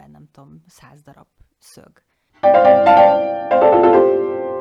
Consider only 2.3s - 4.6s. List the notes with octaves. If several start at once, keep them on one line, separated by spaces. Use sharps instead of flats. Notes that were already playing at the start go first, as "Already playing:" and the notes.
D5 G5
C5 F5
D5 G5
F5 A5
D5 G5
C5 F5
A4 D5
F4 A4
F4 A4
G4 C5